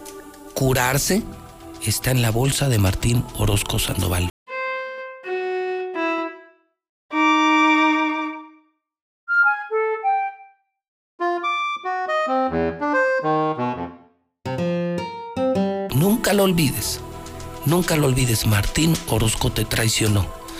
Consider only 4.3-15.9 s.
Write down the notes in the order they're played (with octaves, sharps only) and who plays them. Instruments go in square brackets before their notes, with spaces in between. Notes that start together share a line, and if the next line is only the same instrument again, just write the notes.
[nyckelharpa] C5
F#4
E4
[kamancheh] D#4 D6
[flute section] F6
G#5
A4
G5
[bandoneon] F4
D6
F#4
D#5
C4
E2
D4
C5
D#3
B2
F2
[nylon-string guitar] C3
F3
A#4
C4
G3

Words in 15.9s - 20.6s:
Nunca lo olvides. Nunca lo olvides. Martín Orozco te traicionó.